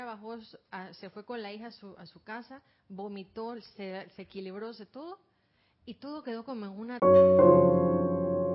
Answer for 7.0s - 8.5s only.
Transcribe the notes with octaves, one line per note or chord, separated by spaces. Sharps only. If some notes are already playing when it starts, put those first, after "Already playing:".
F#2 C#5 C#6
C#3 F3 C5 C6